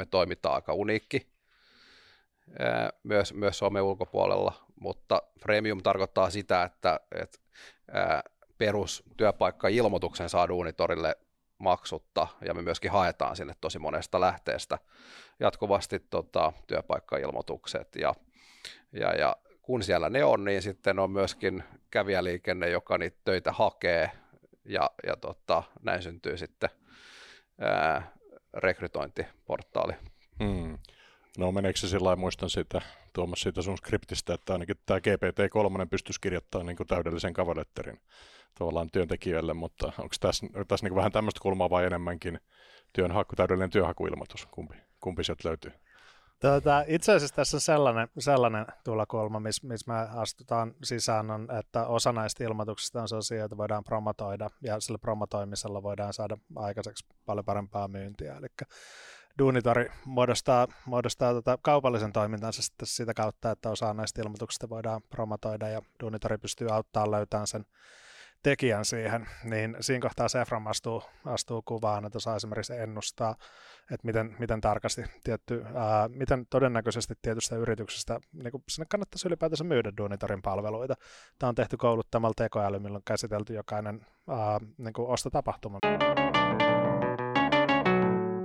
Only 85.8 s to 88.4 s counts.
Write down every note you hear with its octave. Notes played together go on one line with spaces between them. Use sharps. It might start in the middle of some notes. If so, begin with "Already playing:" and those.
D2 G#3 G#4
C#3 D4 D5
D2 C#4 C#5
B1 D4 D5
A2
D4 D5
B1
C#2
B2
B2
D2 C#4 C#5
C#3 D4 D5
D2 C#4 C#5
B1 F#3 F#4
A2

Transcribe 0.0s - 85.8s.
me toimitaan aika uniikki myös, myös Suomen ulkopuolella, mutta freemium tarkoittaa sitä, että, että perustyöpaikka-ilmoituksen saa Duunitorille maksutta, ja me myöskin haetaan sinne tosi monesta lähteestä jatkuvasti tota, työpaikka-ilmoitukset, ja, ja, ja kun siellä ne on, niin sitten on myöskin kävijäliikenne, joka niitä töitä hakee, ja, ja tota, näin syntyy sitten ää, rekrytointiportaali. Hmm. No meneekö se sillä muistan siitä, Tuomas siitä sun skriptistä, että ainakin tämä GPT-3 pystyisi kirjoittamaan niin täydellisen kavaletterin tavallaan työntekijöille, mutta onko tässä, tässä niin vähän tämmöistä kulmaa vai enemmänkin työnhaku, täydellinen työhakuilmoitus, kumpi, kumpi sieltä löytyy? Tuota, itse asiassa tässä on sellainen, sellainen tulokulma, missä miss me astutaan sisään, on, että osa näistä ilmoituksista on sellaisia, joita voidaan promotoida, ja sillä promotoimisella voidaan saada aikaiseksi paljon parempaa myyntiä. Eli Duunitori muodostaa, muodostaa tota kaupallisen toimintansa sitä kautta, että osa näistä ilmoituksista voidaan promotoida, ja Duunitori pystyy auttamaan löytämään sen tekijän siihen, niin siinä kohtaa Sefram astuu, astuu kuvaan, että saa esimerkiksi ennustaa, että miten, miten tarkasti tietty, ää, miten todennäköisesti tietystä yrityksestä niin kuin sinne kannattaisi ylipäätänsä myydä Duunitorin palveluita. Tämä on tehty kouluttamalla tekoäly, millä on käsitelty jokainen ää, niin kuin ostotapahtuma,